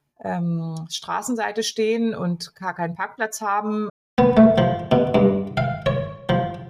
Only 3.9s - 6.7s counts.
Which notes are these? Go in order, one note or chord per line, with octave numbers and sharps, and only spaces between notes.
B3
A3
F3
B2
G2
F5
C#5
F3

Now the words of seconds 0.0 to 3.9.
ähm, Straßenseite stehen und gar keinen Parkplatz haben.